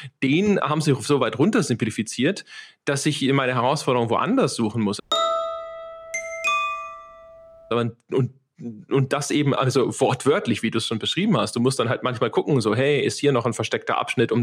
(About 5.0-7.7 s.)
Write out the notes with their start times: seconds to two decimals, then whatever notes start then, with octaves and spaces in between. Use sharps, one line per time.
5.12 E5 D#6 E6
6.14 C7
6.44 D6 D#7